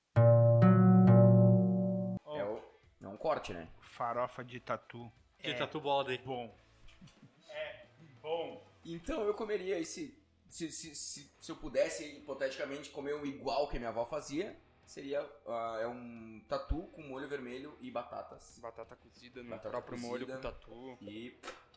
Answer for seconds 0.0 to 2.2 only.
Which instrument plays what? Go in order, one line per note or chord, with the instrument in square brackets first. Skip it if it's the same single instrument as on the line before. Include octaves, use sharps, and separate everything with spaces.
[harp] A#2
F#3
A#2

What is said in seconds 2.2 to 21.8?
Oh. É, o, é um corte, né? Farofa de tatu. Que tatu bode. Bom. É bom. Então eu comeria esse. Se, se, se, se eu pudesse, hipoteticamente, comer um igual que a minha avó fazia, seria ah, é um tatu com molho vermelho e batatas. Batata cozida no Batata próprio molho cozida. com tatu. E.